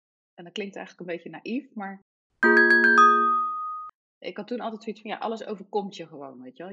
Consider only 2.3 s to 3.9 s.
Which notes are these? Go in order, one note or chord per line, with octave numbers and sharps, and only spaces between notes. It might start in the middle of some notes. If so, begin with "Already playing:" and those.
A#3 F4 G#4 G6
G#6
G#6
G6
D#6